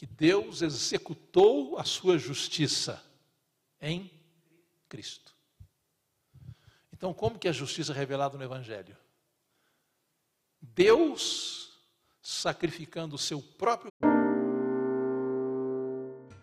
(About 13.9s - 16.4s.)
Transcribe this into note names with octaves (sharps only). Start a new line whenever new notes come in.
C3 A#3 D4 D#4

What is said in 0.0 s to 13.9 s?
Deus executou a sua justiça em Cristo. Então, como que a justiça é revelada no Evangelho? Deus sacrificando o seu próprio